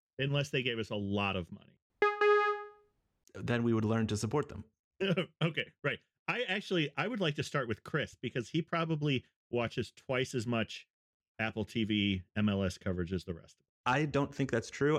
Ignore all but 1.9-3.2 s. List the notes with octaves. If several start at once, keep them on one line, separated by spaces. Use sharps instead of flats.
G#4
G#4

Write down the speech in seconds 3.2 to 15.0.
Then we would learn to support them. okay, right. I actually I would like to start with Chris because he probably watches twice as much Apple TV MLS coverage as the rest of us. I don't think that's true.